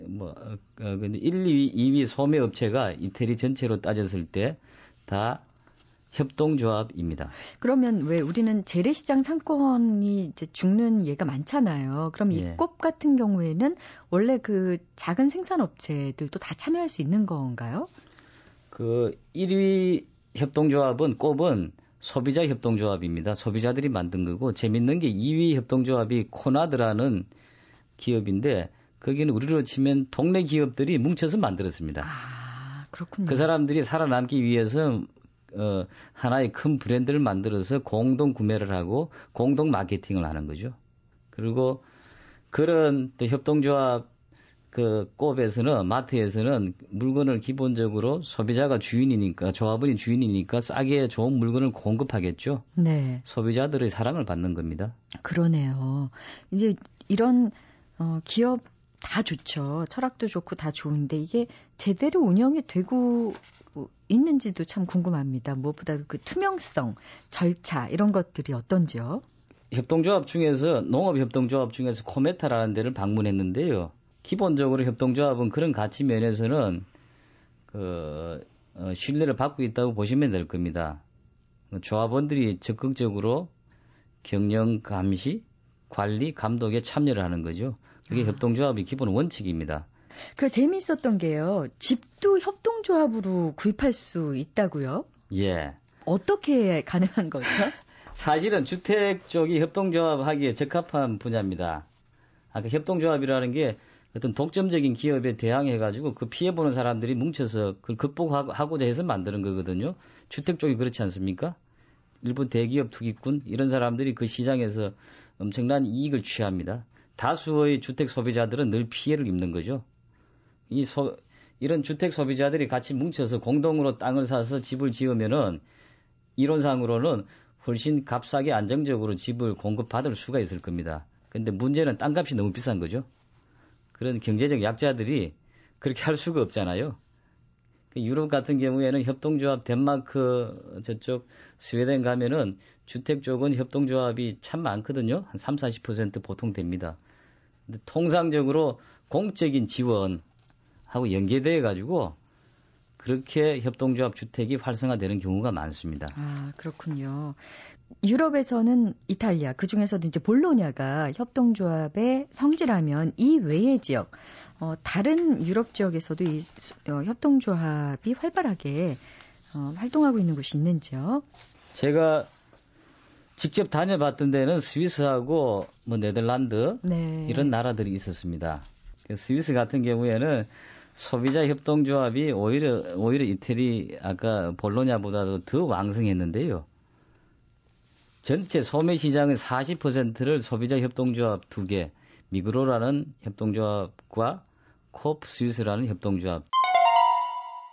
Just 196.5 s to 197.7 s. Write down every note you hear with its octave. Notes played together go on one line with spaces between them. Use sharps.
C6
F#5
F5
A#5
B5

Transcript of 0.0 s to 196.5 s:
뭐 어, 근데 1, 2위, 2위 소매 업체가 이태리 전체로 따졌을 때다 협동조합입니다. 그러면 왜 우리는 재래시장 상권이 이제 죽는 예가 많잖아요. 그럼 이 예. 꼽 같은 경우에는 원래 그 작은 생산업체들도 다 참여할 수 있는 건가요? 그 1위 협동조합은 꼽은 소비자 협동조합입니다. 소비자들이 만든 거고 재밌는 게 2위 협동조합이 코나드라는 기업인데 거기는 우리로 치면 동네 기업들이 뭉쳐서 만들었습니다. 아, 그렇군요. 그 사람들이 살아남기 위해서 어, 하나의 큰 브랜드를 만들어서 공동 구매를 하고 공동 마케팅을 하는 거죠. 그리고 그런 또 협동조합 그 꼽에서는 마트에서는 물건을 기본적으로 소비자가 주인이니까 조합원이 주인이니까 싸게 좋은 물건을 공급하겠죠. 네. 소비자들의 사랑을 받는 겁니다. 그러네요. 이제 이런 어, 기업 다 좋죠. 철학도 좋고 다 좋은데 이게 제대로 운영이 되고 있는지도 참 궁금합니다. 무엇보다 그 투명성, 절차 이런 것들이 어떤지요? 협동조합 중에서 농업협동조합 중에서 코메타라는 데를 방문했는데요. 기본적으로 협동조합은 그런 가치 면에서는 그 어, 신뢰를 받고 있다고 보시면 될 겁니다. 조합원들이 적극적으로 경영 감시, 관리, 감독에 참여를 하는 거죠. 그게 아. 협동조합의 기본 원칙입니다. 그 재미있었던 게요. 집도 협동조합으로 구입할 수 있다고요? 예. 어떻게 가능한 거죠? 사실은 주택 쪽이 협동조합 하기에 적합한 분야입니다. 아까 협동조합이라는 게 어떤 독점적인 기업에 대항해가지고 그 피해보는 사람들이 뭉쳐서 그걸 극복하고자 해서 만드는 거거든요. 주택 쪽이 그렇지 않습니까? 일부 대기업 투기꾼 이런 사람들이 그 시장에서 엄청난 이익을 취합니다. 다수의 주택 소비자들은 늘 피해를 입는 거죠. 이 소, 이런 주택 소비자들이 같이 뭉쳐서 공동으로 땅을 사서 집을 지으면은 이론상으로는 훨씬 값싸게 안정적으로 집을 공급받을 수가 있을 겁니다. 근데 문제는 땅값이 너무 비싼 거죠. 그런 경제적 약자들이 그렇게 할 수가 없잖아요. 그 유럽 같은 경우에는 협동조합 덴마크 저쪽 스웨덴 가면은 주택 쪽은 협동조합이 참 많거든요. 한 3, 40% 보통 됩니다. 근데 통상적으로 공적인 지원 하고 연계돼 가지고 그렇게 협동조합 주택이 활성화되는 경우가 많습니다. 아, 그렇군요. 유럽에서는 이탈리아, 그 중에서도 이제 볼로냐가 협동조합의 성지라면 이 외의 지역, 어, 다른 유럽 지역에서도 이 어, 협동조합이 활발하게 어, 활동하고 있는 곳이 있는지요? 제가 직접 다녀봤던 데는 스위스하고 뭐 네덜란드 네. 이런 나라들이 있었습니다. 그 스위스 같은 경우에는 소비자 협동조합이 오히려 오히려 이태리 아까 볼로냐보다도 더 왕성했는데요. 전체 소매 시장의 40%를 소비자 협동조합 두 개, 미그로라는 협동조합과 코프 스위스라는 협동조합